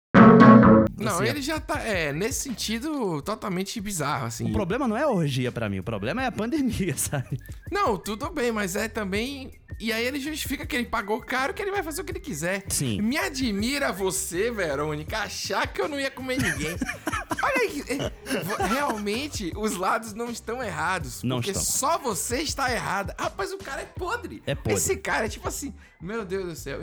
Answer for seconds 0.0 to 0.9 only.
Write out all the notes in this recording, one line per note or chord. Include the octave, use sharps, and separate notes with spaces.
A#2 C#3 F#3 A3 A#3
B2 A3 C#4
F#2 A2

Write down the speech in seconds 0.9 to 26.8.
Não, Assim, ele já tá. É, nesse sentido, totalmente bizarro, assim. O problema não é a orgia pra mim, o problema é a pandemia, sabe? Não, tudo bem, mas é também. E aí ele justifica que ele pagou caro, que ele vai fazer o que ele quiser. Sim. Me admira você, Verônica, achar que eu não ia comer ninguém. Olha aí, realmente os lados não estão errados. Não porque estão. só você está errada. Rapaz, o cara é podre. É podre. Esse cara é tipo assim, meu Deus do céu.